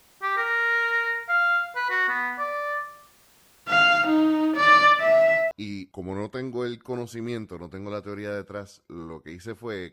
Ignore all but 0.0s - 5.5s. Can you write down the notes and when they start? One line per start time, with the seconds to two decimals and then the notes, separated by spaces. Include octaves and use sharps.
0.23 G4
0.37 A#4
1.29 F5
1.76 B4
1.90 F#4
2.09 B3
2.39 D5
3.69 F5
4.07 D#4
4.56 D5
5.00 E5